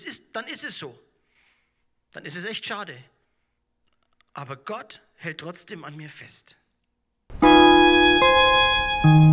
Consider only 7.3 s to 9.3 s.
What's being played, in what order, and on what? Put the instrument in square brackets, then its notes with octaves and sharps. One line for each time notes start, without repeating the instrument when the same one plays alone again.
[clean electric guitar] D#4 F4 B4 [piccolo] G#5
[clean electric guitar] C5
D#3